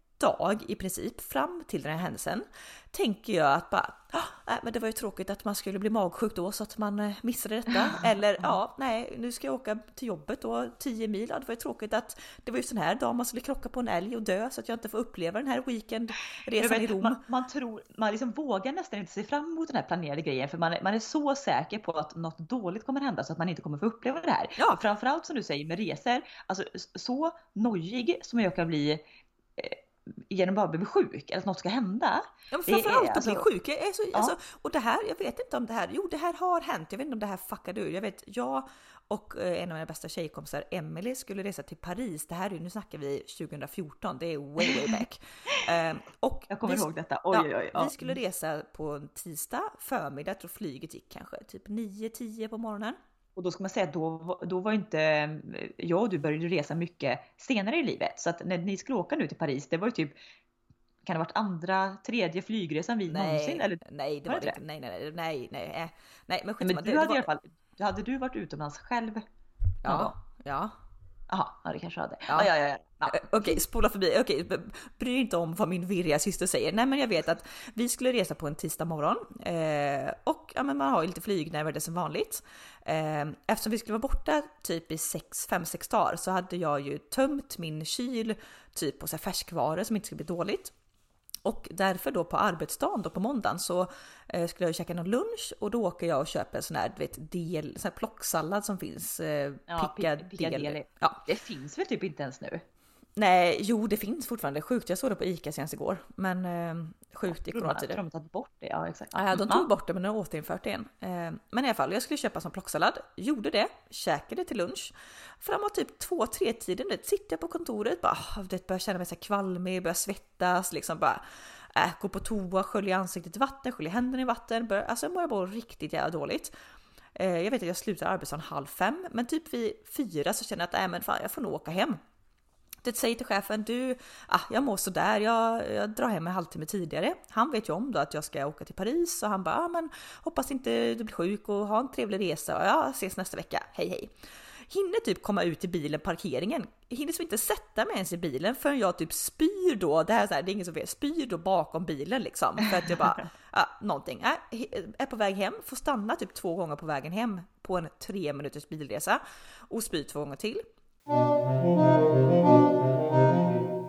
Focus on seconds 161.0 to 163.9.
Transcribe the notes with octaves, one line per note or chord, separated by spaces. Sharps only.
B2 D4
C3
F3
C3 D#4
D#3
C3
F3
B2 D4
C3
D#3
C3 D#4
F3
B2